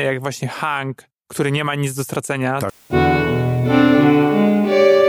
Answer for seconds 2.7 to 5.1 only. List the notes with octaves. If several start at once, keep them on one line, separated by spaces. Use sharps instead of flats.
E2 D3 F#4
B2
C4 D4 A4
D3 F#4
G#3
G4 C#5 D5